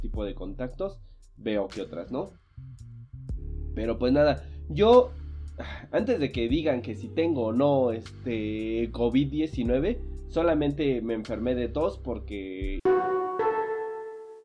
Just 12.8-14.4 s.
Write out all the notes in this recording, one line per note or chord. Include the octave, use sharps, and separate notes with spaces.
F#4
A4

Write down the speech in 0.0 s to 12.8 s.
tipo de contactos. Veo que otras no. Pero pues nada, yo antes de que digan que si tengo o no este COVID-19, solamente me enfermé de tos porque